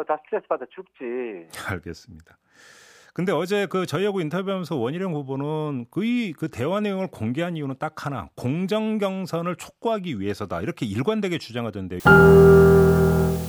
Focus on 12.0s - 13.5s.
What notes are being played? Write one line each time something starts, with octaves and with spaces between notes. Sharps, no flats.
E1 G4 G#5 F6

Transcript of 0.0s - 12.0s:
다 스트레스 받아 죽지. 알겠습니다. 근데 어제 그 저희하고 인터뷰하면서 원희룡 후보는 그이 그 대화 내용을 공개한 이유는 딱 하나 공정 경선을 촉구하기 위해서다 이렇게 일관되게 주장하던데요.